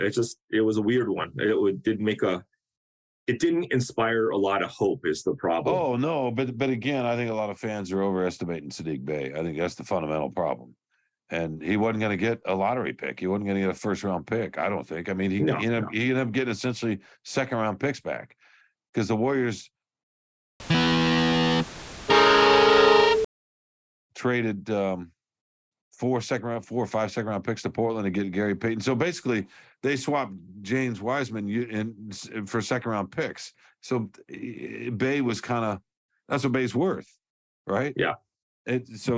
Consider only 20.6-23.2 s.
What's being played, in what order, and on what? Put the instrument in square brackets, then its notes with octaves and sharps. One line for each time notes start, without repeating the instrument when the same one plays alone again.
[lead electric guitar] E3 B3
[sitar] A2 [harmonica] G#3 C#4 [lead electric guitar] A4 A#4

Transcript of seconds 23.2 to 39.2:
traded um, four second round, four or five second round picks to Portland to get Gary Payton. So basically, they swapped James Wiseman in, for second round picks. So eh, Bey was kind of that's what Bey's worth, right? Yeah. It, so